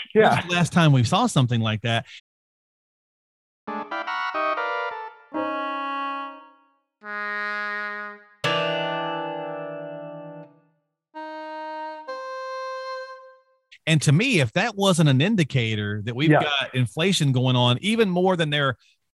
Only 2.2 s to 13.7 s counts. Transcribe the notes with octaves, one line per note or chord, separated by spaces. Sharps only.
G#3 A3 D4
E4 D5 F5 G5 B5
F#5 A#5 B5 C#6 E6 F6
D#4 G4 D#5 E5 C#6
A#4 B4 D5 F5
A4
C#4 D#4 C5
G#3
D#3 E3 D4
D#4
C5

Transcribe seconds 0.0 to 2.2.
Yeah. The last time we saw something like that?